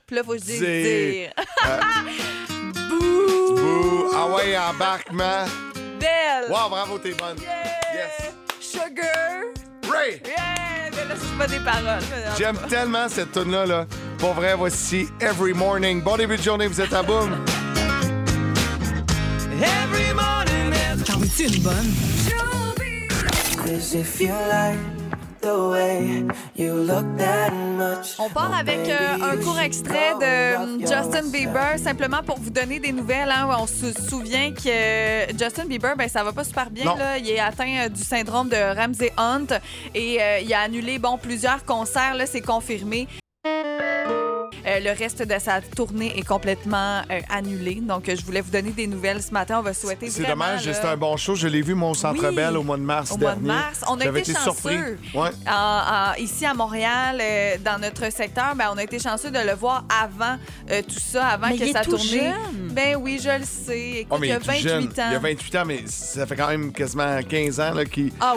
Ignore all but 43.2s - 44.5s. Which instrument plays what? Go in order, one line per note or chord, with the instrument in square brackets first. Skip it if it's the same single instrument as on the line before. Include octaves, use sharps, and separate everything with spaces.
[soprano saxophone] D#4
D4
[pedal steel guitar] C#5 E5
[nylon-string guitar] A3 A#4 [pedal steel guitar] D#6